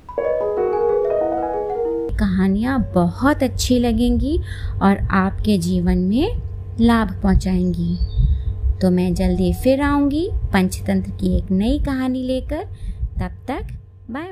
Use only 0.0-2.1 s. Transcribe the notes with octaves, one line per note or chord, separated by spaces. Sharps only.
B5
C#5
B4 D#5
G#4 B5
F#4 A#4
G#4
G#5
A#4
G#4 B4
E5
D#5
E4 F#5
F#5
B4 G#5
G#4
F#5
A#4
E4